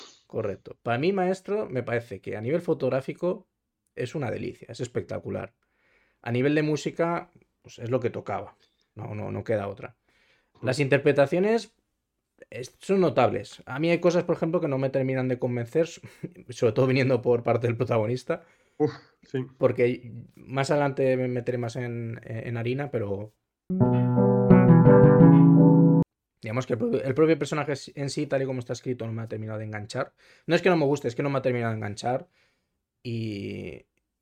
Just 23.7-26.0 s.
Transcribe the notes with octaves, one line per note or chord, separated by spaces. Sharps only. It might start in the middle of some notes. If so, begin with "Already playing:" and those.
Already playing: F#3
B2
G3 B3
B2 F#3
E3
D3 G3 B3
D3
C#3 E3
G3 B3 D4